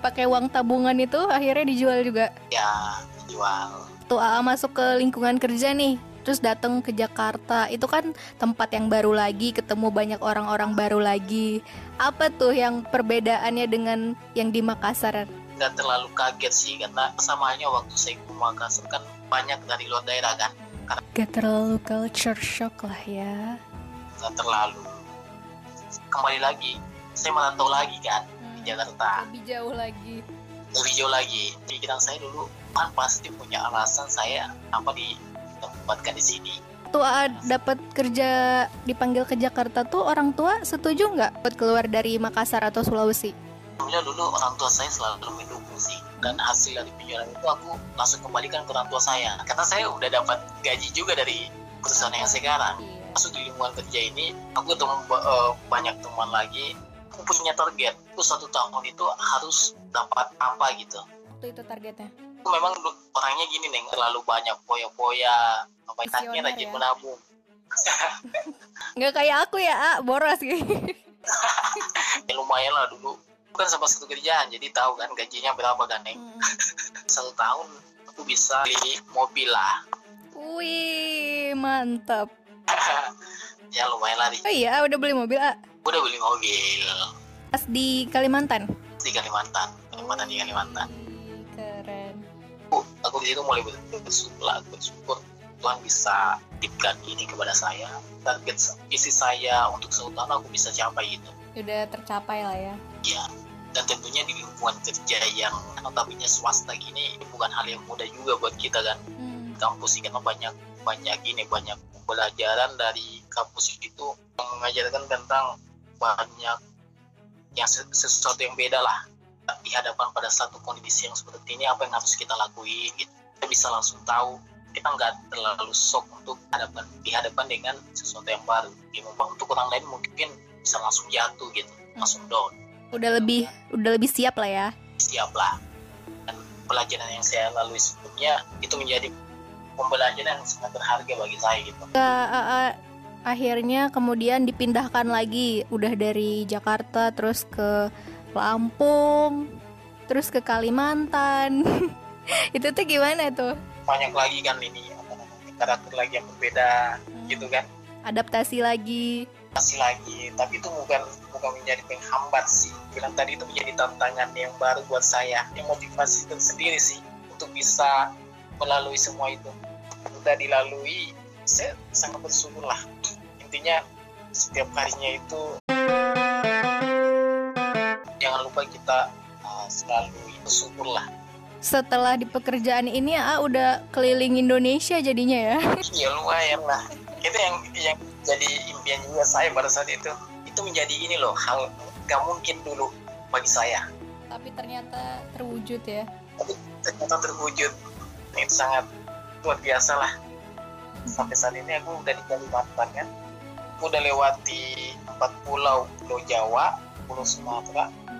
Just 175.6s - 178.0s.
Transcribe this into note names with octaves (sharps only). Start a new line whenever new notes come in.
C4
B3
B3
A3
B3
C4
B3
A3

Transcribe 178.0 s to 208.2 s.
jangan lupa kita uh, selalu bersyukur lah. Setelah di pekerjaan ini AA udah keliling Indonesia jadinya ya? Ya lumayan lah. Itu yang yang jadi impian juga saya pada saat itu. Itu menjadi ini loh hal gak mungkin dulu bagi saya. Tapi ternyata terwujud ya? Tapi ternyata terwujud. Itu sangat luar biasa lah. Sampai saat ini aku udah di Kalimantan kan? Aku udah lewati empat pulau pulau Jawa pulau Sumatera